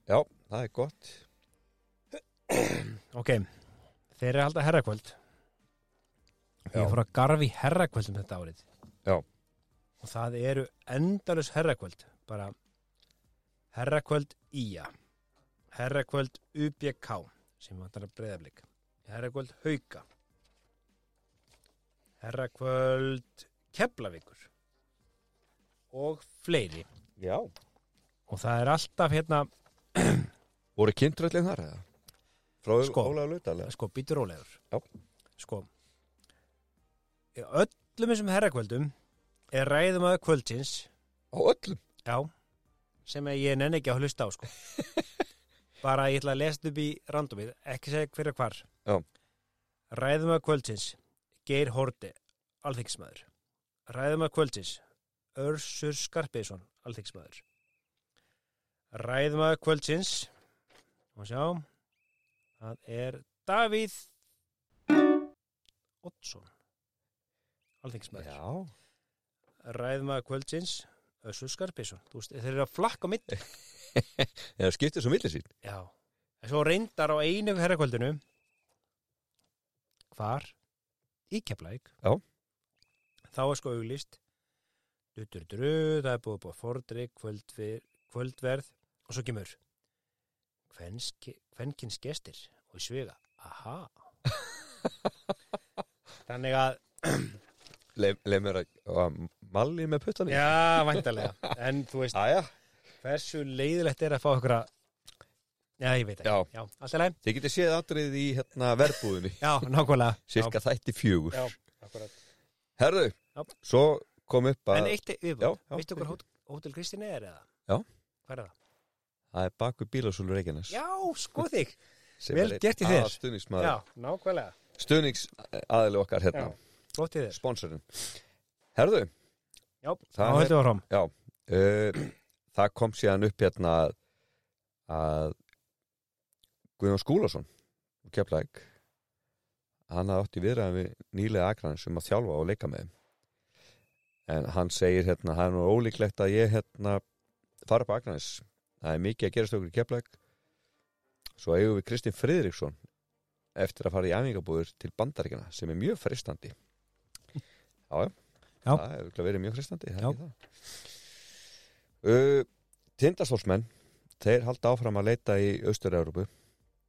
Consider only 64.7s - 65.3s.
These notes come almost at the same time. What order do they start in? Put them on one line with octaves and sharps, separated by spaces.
D4 D#4 F#4 D5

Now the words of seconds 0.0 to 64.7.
Já, það er gott. Ok, þeir eru að halda herrakvöld. Ég fór að garfi herrakvöld um þetta árið. Já. Og það eru endalus herrakvöld. Bara herrakvöld ía. Herrakvöld UBK sem vantar að breyðablík Herrakvöld hauka. Herrakvöld Keflavíkur. Og fleiri. Já. og það er alltaf hérna voru kynntröllin þar eða? frá Sko. Ólaður Lautalega sko, býtur rólegur. Já. sko. Öllum þessum herrakvöldum er ræðum að kvöldsins. Á öllum? Já, sem ég nenni ekki að hlusta á sko. Bara ég ætla að lesa upp í randomið ekki segja hver er hvar. Já. ræðum að kvöldsins Geir Horti, alþyggismæður ræðum að kvöldsins Örsur Skarpiðsson, alþyggismæður ræðum að kvöldsins og sjá það er Davíð